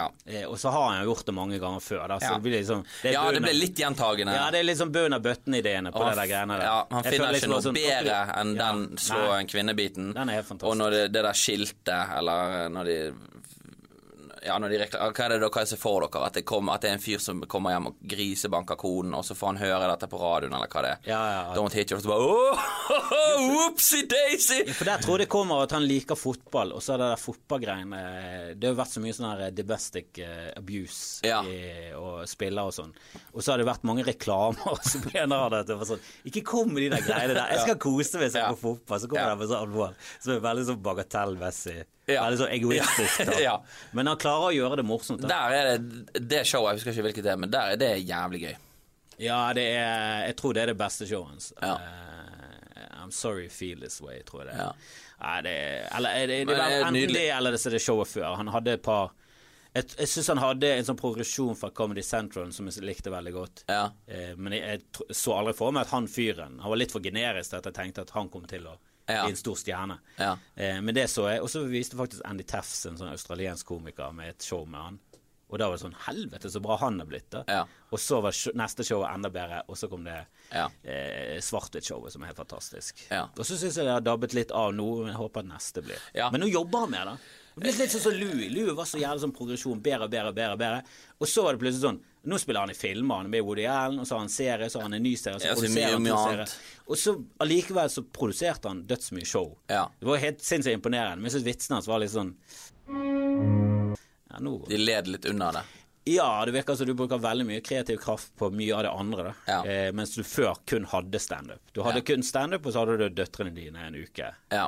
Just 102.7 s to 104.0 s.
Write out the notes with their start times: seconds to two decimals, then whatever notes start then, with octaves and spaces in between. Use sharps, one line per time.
102.91 C#4
103.35 G#2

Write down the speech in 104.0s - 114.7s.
ja, nå De led litt unna det. ja, det virker som du bruker veldig mye kreativ kraft på mye av det andre, da. Ja. Eh, mens du før kun hadde standup. Du hadde Ja. kun standup, og så hadde du døtrene dine en uke Ja.